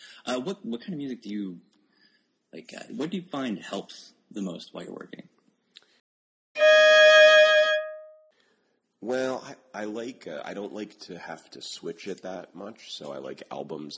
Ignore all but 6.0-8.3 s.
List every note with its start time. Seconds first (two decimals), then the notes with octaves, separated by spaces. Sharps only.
6.58 D#5 G#6